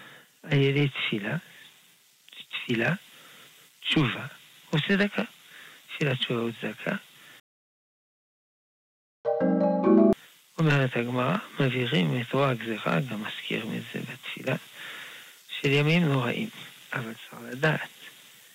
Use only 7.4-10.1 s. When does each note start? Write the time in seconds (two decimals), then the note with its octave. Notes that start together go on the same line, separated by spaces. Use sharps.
9.25 A#4 D5 D#5 G5
9.41 F#3 G#3 C4 D#4 C5
9.61 D5 G#5
9.83 G#3 A#3 E4 F#4 G4
9.98 G4 E5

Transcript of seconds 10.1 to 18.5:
אומרת הגמרא, מעבירים את רוע הגזירה, גם מזכירים את זה בתפילה, של ימים נוראים. אבל צריך לדעת,